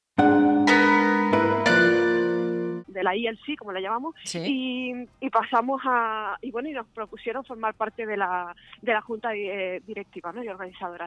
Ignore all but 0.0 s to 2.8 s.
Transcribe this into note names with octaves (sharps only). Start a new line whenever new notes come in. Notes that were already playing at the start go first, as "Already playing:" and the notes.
G#2 D4 F#5
B3 A#4 B5
A#3 E4 B4
F3 A#3 D5 F#6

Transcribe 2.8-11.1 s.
de la ILC, como la llamamos, y, y, pasamos a, y bueno, y nos propusieron formar parte de la, de la junta eh, directiva ¿no? y organizadora.